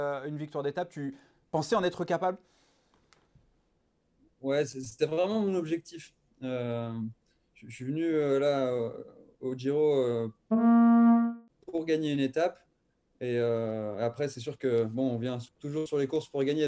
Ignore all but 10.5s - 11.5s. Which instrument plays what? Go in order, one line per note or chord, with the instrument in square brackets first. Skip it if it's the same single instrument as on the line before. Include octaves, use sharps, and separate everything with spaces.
[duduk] A3
A#3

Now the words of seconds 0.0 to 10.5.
une victoire d'étape? Tu pensais en être capable? Ouais, c'était vraiment mon objectif. je, suis venu là au Giro